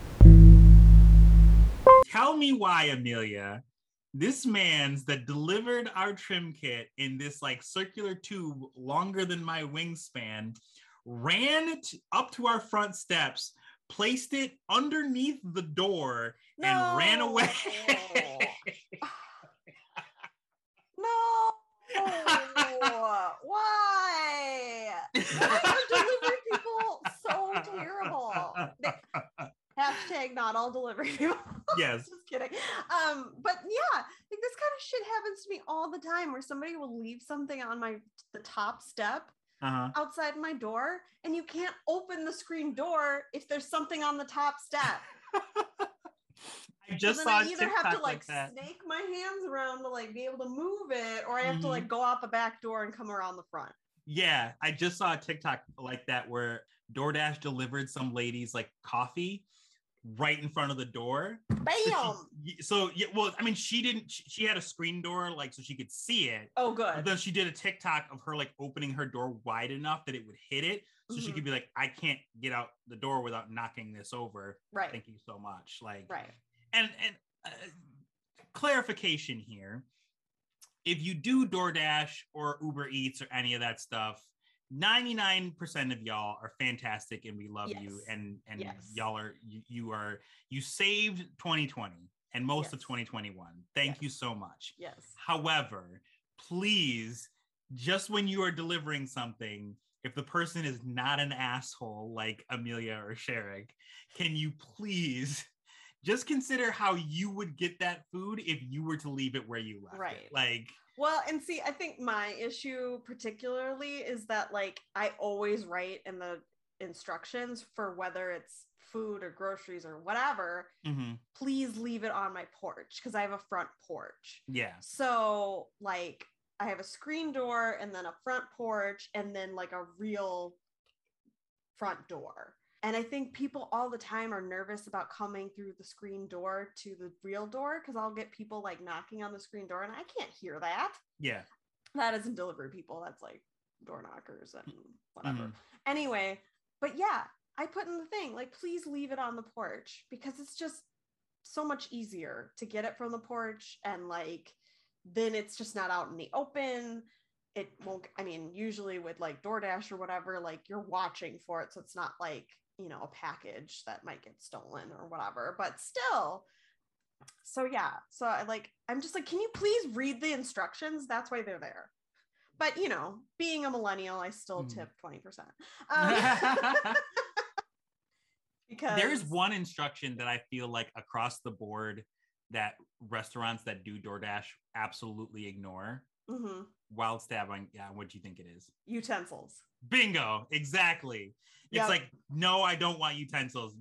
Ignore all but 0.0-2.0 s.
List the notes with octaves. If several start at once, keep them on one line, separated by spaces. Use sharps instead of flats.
G#1 E3
C5 C6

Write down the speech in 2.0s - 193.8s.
Tell me why, Amelia. This man's that delivered our trim kit in this like circular tube longer than my wingspan ran up to our front steps, placed it underneath the door, and ran away. no. Why? Why delivery people so terrible? They- Hashtag not all delivery people. yes. Just kidding. Um, but yeah, like this kind of shit happens to me all the time where somebody will leave something on my the top step Uh-huh. outside my door and you can't open the screen door if there's something on the top step. I just So saw I either have to like, like snake my hands around to like be able to move it, or I have to Mhm. like go out the back door and come around the front. Yeah, I just saw a TikTok like that where DoorDash delivered some ladies like coffee right in front of the door. Bam! So yeah, well, I mean, she didn't. She, she had a screen door like so she could see it. Oh, But good. then she did a TikTok of her like opening her door wide enough that it would hit it, so she Mhm. could be like, "I can't get out the door without knocking this over." Right. Thank you so much. Like, Right. and and uh, clarification here if you do DoorDash or Uber Eats or any of that stuff 99% of y'all are fantastic and we love you and and Yes. y'all are you, you are you saved 2020 and most of 2021 thank Yes. you so much Yes. however please just when you are delivering something if the person is not an asshole like Amelia or Sherrick, can you please just consider how you would get that food if you were to leave it where you left Right. it? Like, Well, and see, I think my issue particularly is that like I always write in the instructions for whether it's food or groceries or whatever, mhm, please leave it on my porch because I have a front porch. yeah, So, like, I have a screen door and then a front porch and then like a real front door. And I think people all the time are nervous about coming through the screen door to the real door because I'll get people like knocking on the screen door and I can't hear that. yeah, That isn't delivery people, that's like door knockers and whatever. mhm, Anyway, but yeah, I put in the thing like, please leave it on the porch because it's just so much easier to get it from the porch and like then it's just not out in the open. It won't, I mean, usually with like DoorDash or whatever, like you're watching for it. So it's not like, you know, a package that might get stolen or whatever, but still. So yeah. So I like, I'm just like, can you please read the instructions? That's why they're there. But you know, being a millennial, I still Hmm. tip 20%. Um, because There's one instruction that I feel like across the board that restaurants that do DoorDash absolutely ignore. Mhm. Wild stab on, yeah, what do you think it is? utensils. Bingo, exactly. It's Yep. like, no, I don't want utensils.